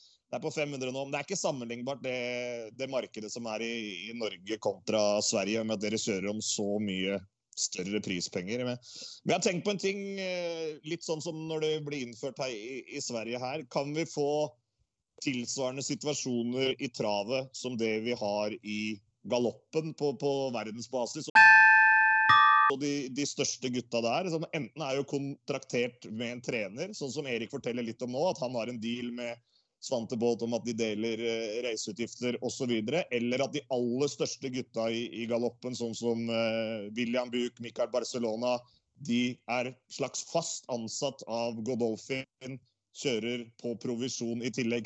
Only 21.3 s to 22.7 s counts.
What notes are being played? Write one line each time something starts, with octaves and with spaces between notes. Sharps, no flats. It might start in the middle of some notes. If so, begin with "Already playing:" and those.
A5 G6 A6 D#7 E7
D6 D#6 A#6